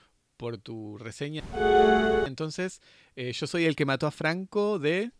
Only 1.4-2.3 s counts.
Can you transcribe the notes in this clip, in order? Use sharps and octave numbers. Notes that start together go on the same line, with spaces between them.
G3 A3 F#4 G#4 F#5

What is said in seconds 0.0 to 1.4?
por tu reseña.